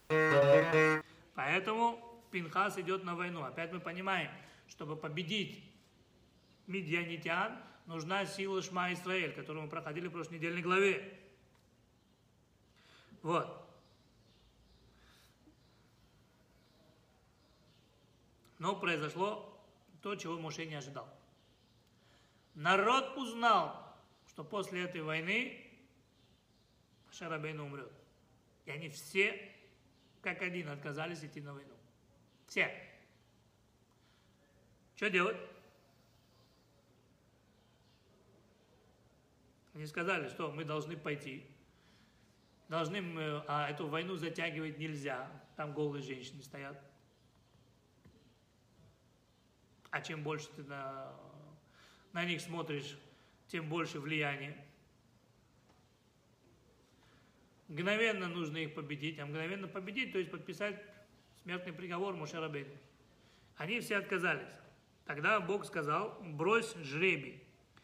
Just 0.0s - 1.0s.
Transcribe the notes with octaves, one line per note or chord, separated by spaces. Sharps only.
D#3
C#3
C#3
D#3
E3
D#3